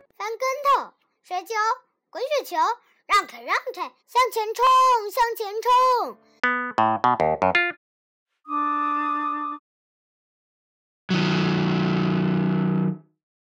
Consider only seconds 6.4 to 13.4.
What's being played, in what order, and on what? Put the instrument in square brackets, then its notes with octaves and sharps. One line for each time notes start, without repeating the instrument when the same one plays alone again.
[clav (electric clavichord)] B3
A2
B2
D#2
F#2
F4
[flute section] D4 D6 D#6
[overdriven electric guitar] D#3 F#3